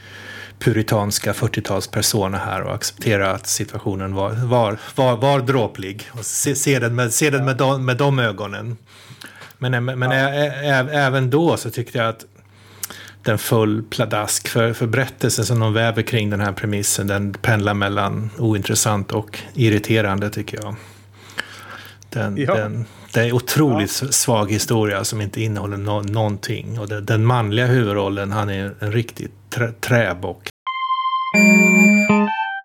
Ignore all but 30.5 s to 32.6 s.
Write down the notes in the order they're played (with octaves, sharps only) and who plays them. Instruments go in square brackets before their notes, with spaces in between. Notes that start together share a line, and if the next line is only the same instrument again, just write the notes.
[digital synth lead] C6
[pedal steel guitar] F#3 [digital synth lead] G#3 [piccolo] D7
[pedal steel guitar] G#3 [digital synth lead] A5
[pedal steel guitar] G5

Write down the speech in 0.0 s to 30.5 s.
puritanska 40-talspersona här och acceptera att situationen var, var, var, var dråplig. Och se, se den, med, se den med, de, med de ögonen. Men, men ja. ä, ä, även då så tyckte jag att den föll pladask. För, för berättelsen som de väver kring den här premissen, den pendlar mellan ointressant och irriterande tycker jag. Den, ja. den, det är otroligt ja. svag historia som inte innehåller no någonting. Och det, den manliga huvudrollen, han är en riktig trä, träbock.